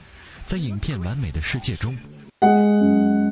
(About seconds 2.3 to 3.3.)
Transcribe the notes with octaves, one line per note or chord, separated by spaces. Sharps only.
G#3 F#5
F#2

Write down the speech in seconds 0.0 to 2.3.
在影片《完美的世界》中，